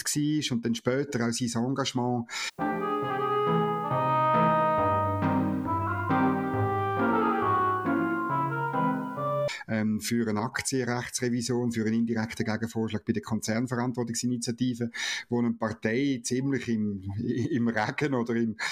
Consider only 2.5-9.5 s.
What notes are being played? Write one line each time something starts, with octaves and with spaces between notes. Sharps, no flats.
F3 A3 D4 G4
G#4
C3 G#4
G4
G#4
E3 A3
D4
C3 D#4
E3 A3
G2
D#3 G3 C4 D#4
G2 E4
E4
F4
D#3 G3 C4 D#4 G4
G4
G#2
F3 A#3 C#4 E4 A#4
A4
G#4
G4
G#2 F#4
F3 A#3 C#4 E4 F4
C#3 E4
A#4
E3 G#3 C4 B4
C#3 D5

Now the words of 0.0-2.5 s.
war und dann später auch sein Engagement